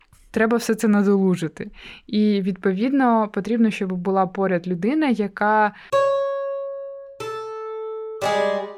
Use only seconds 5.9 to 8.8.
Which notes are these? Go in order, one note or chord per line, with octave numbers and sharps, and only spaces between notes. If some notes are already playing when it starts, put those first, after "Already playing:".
C#5
A4
G3 G#3 G#4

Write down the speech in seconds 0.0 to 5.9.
Треба все це надолужити. І, відповідно, потрібно, щоб була поряд людина, яка